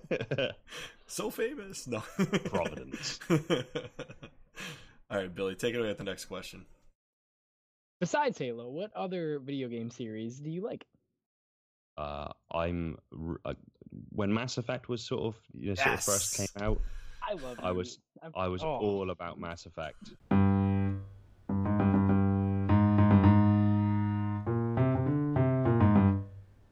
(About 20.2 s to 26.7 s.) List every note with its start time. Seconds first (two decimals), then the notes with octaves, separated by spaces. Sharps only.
20.31 G2
21.49 G2
21.65 G#2
21.79 G2
21.94 G2
22.09 G2
22.69 G#2
22.98 G#2
23.11 G2
23.23 G#2
24.47 A#2
24.77 C3
24.95 C3
25.06 D3
25.36 C3
25.65 A#2
25.80 G#2
25.95 G2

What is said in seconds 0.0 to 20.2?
so famous. No. Providence. All right, Billy, take it away with the next question. Besides Halo, what other video game series do you like? Uh, I'm uh, when Mass Effect was sort of you know, yes. sort of first came out. I love. I was I'm, i was oh. all about Mass Effect.